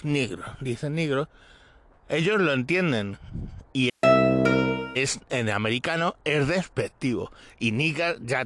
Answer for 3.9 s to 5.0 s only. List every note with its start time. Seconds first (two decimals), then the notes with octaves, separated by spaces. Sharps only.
4.03 C2 E5
4.45 A#4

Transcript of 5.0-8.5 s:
es en americano es despectivo. Y nigger ya